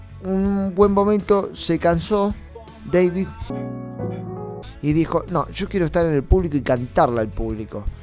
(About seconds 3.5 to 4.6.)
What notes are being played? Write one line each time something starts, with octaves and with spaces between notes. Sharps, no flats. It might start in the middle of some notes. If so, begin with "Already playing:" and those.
Already playing: B1 B2 G#3 C#4 C#5
A1 A2 F#3 B4
F#4
G#4